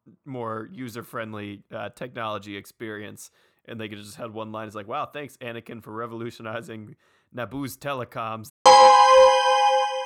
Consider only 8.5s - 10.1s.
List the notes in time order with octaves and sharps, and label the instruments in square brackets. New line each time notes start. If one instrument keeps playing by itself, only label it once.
[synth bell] C5 G#5 B5 C6